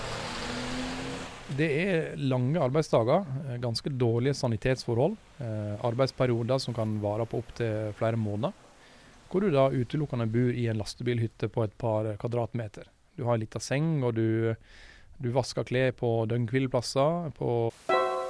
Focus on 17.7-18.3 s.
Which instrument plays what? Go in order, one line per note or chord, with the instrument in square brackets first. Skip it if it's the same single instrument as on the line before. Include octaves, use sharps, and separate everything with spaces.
[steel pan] F#4 C5 E5